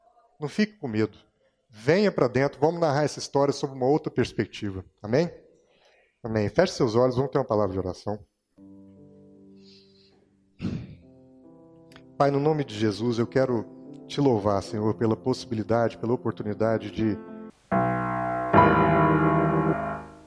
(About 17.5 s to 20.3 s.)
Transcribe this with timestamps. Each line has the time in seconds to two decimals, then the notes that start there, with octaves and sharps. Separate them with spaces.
17.72 B1
18.53 G#1 D#2 D#3 E3 G3 B5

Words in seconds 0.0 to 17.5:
Não fique com medo. Venha para dentro, vamos narrar essa história sob uma outra perspectiva. Amém? Amém. Feche seus olhos, vamos ter uma palavra de oração. Pai, no nome de Jesus, eu quero te louvar, Senhor, pela possibilidade, pela oportunidade de